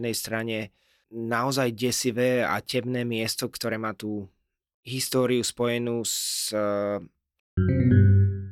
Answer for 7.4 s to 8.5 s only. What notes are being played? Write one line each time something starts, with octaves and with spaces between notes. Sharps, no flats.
F#2
C3
B2
G2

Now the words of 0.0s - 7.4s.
jednej strane naozaj desivé a temné miesto, ktoré má tú históriu spojenú s e,